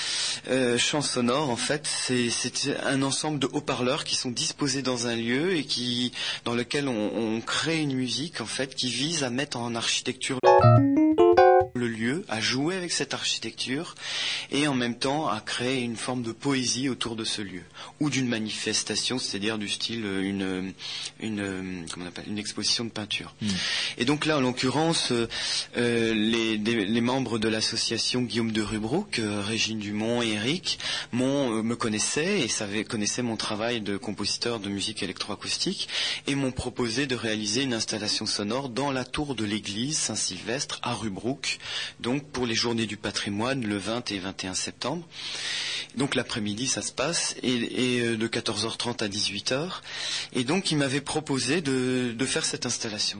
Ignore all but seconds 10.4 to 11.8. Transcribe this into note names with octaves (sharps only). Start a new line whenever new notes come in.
F#4 B4 C#5 E5 G#5 A5
A#2 D#5 F5 E6
C#4
D#4
F4 A4
F#4 C5 F#5 G5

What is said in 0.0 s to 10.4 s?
Euh, chant sonore, en fait, c'est un ensemble de haut-parleurs qui sont disposés dans un lieu et qui, dans lequel on, on crée une musique, en fait, qui vise à mettre en architecture